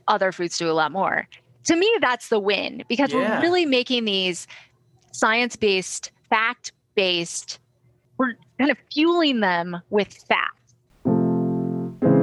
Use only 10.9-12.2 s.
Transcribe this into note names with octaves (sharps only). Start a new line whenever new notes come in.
C3 F3 A3
C#3 E3 G#3 C4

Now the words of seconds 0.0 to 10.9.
other foods do a lot more. To me, that's the win because Yeah. we're really making these science based, fact based we're kind of fueling them with fat